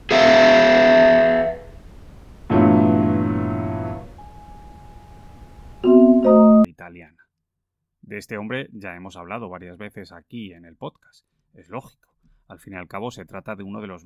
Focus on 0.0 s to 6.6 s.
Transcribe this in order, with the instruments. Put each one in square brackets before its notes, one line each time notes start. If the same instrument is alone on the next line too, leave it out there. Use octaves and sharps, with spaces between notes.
[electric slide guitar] G#4 B4 E5 F5
[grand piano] G2 A#2 E3 F#3 A3 B3
[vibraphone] G#5
[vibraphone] B3 C4 E5 [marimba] F#4
[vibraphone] A3 D#5 D#6 [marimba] F#4 C5 A#5